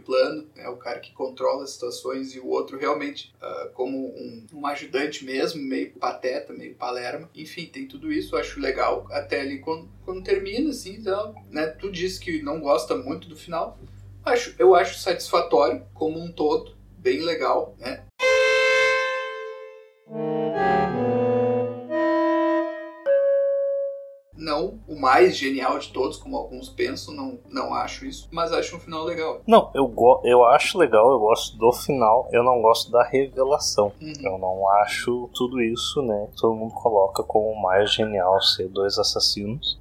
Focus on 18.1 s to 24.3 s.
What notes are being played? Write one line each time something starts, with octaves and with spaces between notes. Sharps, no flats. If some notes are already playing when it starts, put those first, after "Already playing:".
A4 C5
D#3 A3
D2 C#3 F#3 G4 G#4 G#5
A#2 B3
E4 D#5
C#5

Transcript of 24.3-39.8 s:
Não o mais genial de todos, como alguns pensam, não, não acho isso, mas acho um final legal. Não, eu, eu acho legal, eu gosto do final, eu não gosto da revelação. Uhum. Eu não acho tudo isso, né? Todo mundo coloca como o mais genial ser dois assassinos.